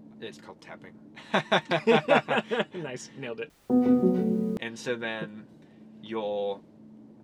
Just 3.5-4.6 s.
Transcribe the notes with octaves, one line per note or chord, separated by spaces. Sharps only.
B3
B3
F#3
A3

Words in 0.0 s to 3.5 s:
it's called tapping. nice, nailed it.